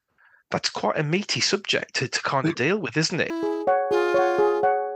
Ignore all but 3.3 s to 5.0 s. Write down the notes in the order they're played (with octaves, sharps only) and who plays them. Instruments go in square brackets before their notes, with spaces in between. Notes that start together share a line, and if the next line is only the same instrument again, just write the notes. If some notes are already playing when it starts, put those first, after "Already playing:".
Already playing: [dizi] E4
[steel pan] G#4
C#5 F#5
[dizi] F4 [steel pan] G#4
[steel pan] C#5 F#5
G#4
C#5 F#5